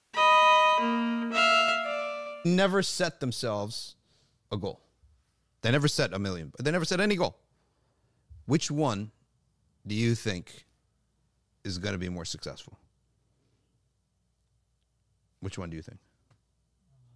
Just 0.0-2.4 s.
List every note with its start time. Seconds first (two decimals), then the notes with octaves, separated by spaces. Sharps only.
0.14 D#5 B5
0.80 A#3
1.32 E5 F5
1.85 D5